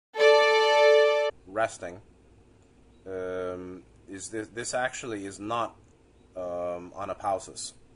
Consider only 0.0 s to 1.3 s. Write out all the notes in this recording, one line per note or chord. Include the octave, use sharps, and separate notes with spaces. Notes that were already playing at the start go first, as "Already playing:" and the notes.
A4 D5